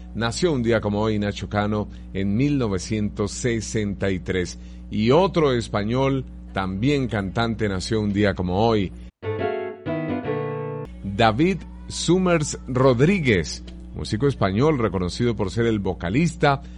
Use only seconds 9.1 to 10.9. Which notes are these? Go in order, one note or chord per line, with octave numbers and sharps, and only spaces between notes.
G#2 A3 A4
A3 C#4 F#4 G#4 F5
D#3 B3 E4
B3 D4 F4
A#2 D3 A3 B4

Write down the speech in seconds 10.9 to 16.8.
David Summers Rodríguez, músico español reconocido por ser el vocalista,